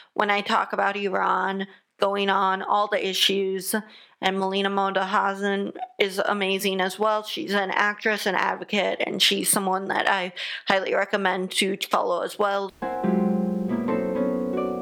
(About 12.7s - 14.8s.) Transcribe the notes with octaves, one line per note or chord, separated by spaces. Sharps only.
C4 E4 A#4 C5 F#5 G#5
F#3 G#3 E4 F4 G4
F#2 B2 A#3 E4
C4 C#4 D#4 E4 A4 C5
B3 C#4
F#4 D5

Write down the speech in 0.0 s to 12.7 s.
When I talk about Iran going on, all the issues, and Melina Modahazen is amazing as well. She's an actress and advocate, and she's someone that I highly recommend to follow as well.